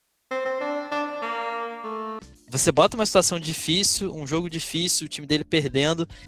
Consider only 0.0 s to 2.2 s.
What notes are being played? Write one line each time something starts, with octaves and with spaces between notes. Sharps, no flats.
C4
C4
D4
D4
A#3
A3